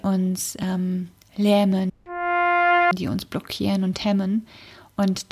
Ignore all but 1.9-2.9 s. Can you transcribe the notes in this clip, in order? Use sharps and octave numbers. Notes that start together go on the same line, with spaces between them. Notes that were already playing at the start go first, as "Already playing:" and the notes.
F4